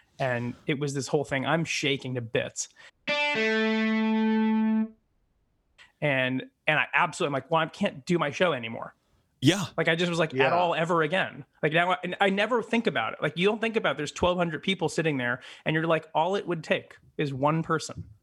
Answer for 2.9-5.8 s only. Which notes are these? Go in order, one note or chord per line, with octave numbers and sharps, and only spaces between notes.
D4
A3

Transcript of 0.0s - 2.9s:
And it was this whole thing. I'm shaking to bits.